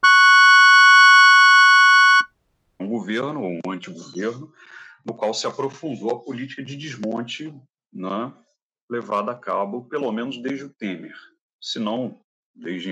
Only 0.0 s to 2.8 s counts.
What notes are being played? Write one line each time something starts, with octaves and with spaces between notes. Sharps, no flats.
C#6 F#6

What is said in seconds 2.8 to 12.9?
um governo, um antigoverno, no qual se aprofundou a política de desmonte né, levada a cabo, pelo menos desde o Temer, se não desde